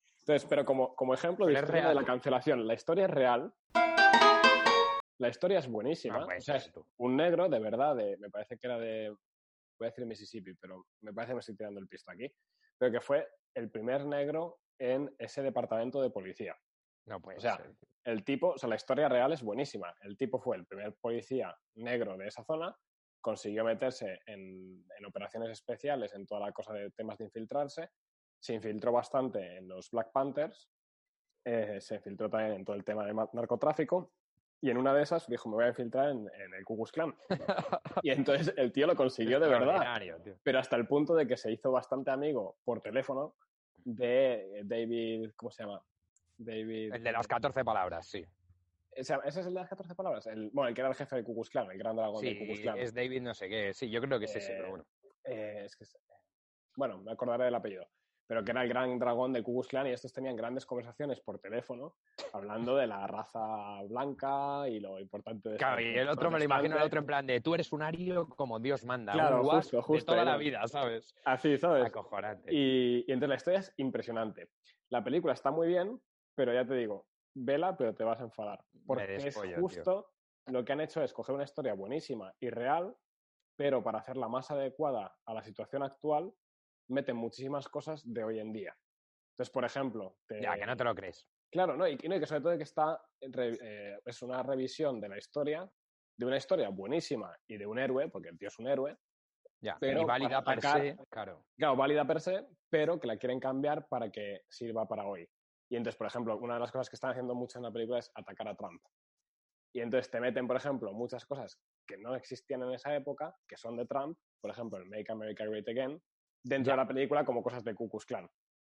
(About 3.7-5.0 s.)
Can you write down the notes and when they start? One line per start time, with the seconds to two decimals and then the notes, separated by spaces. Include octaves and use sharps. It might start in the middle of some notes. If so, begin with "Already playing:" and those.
3.75 E4 F5
3.97 G4 G5
4.13 A#5
4.21 E4 G#4 G#5
4.44 C5 C6
4.65 A#4 C#5 A#5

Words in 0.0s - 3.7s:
Entonces, pero como, como ejemplo de historia de la cancelación, la historia es real,